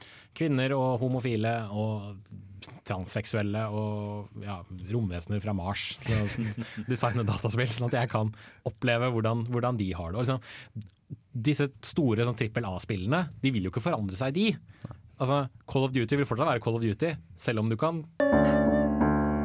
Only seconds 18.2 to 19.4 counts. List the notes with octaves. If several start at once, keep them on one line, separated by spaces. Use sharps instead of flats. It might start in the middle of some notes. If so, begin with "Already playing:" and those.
Already playing: C#4 D5
D2
D2
D2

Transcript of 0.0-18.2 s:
kvinner og homofile og transseksuelle og ja, romvesener fra Mars til å designe dataspill, sånn at jeg kan oppleve hvordan, hvordan de har det. Liksom, disse store sånn trippel A-spillene, de vil jo ikke forandre seg, de. Altså, Call of Duty vil fortsatt være Call of Duty, selv om du kan